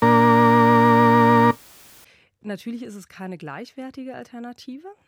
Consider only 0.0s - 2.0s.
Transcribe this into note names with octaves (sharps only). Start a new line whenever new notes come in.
A#2 A#3 D4 A#4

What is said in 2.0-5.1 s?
Natürlich ist es keine gleichwertige Alternative.